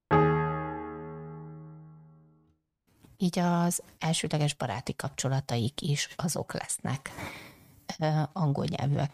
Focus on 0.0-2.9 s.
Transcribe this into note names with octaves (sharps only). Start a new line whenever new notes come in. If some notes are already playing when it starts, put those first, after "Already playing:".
D#2 G#4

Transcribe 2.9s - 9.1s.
Így az elsődleges baráti kapcsolataik is azok lesznek. Angol nyelvűek